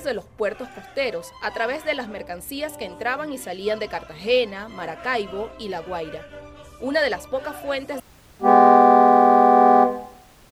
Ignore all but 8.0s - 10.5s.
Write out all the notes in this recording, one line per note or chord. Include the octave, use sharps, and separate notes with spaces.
G#3 B3 G4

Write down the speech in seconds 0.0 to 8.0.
de los puertos costeros a través de las mercancías que entraban y salían de Cartagena, Maracaibo y La Guaira. Una de las pocas fuentes